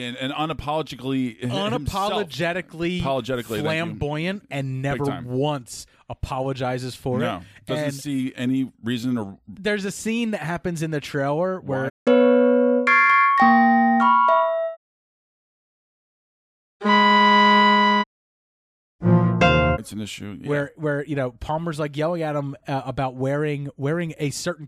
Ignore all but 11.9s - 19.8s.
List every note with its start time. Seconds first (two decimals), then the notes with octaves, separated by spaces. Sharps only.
12.07 B3 B4 C#5
12.87 C#6 F6 G#6 A6 C7 D7
13.10 C#6
13.38 A#3 G5 A#6
14.00 B5 C#6 F6
14.28 E5
16.83 G#3 B5
19.03 A#2 E3 F3
19.41 D#2 C3 C5 F5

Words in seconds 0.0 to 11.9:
and, and unapologetically unapologetically, Apologetically, flamboyant and never once apologizes for No, it. doesn't and see any reason or there's a scene that happens in the trailer where